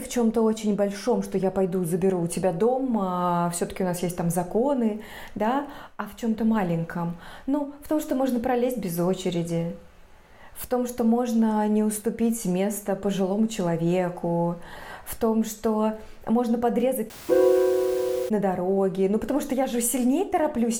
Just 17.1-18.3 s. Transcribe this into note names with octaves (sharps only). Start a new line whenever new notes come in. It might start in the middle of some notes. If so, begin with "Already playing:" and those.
E4 F#4 B4 C5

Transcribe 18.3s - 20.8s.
на дороге, ну потому что я же сильнее тороплюсь,